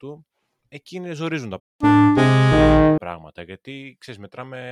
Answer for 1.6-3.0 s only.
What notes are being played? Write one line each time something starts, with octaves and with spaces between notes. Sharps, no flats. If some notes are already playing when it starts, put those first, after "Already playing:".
A2 D4
C3 G#3 G4
A#1 D#3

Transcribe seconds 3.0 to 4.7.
πράγματα. Γιατί ξέρεις, μετράμε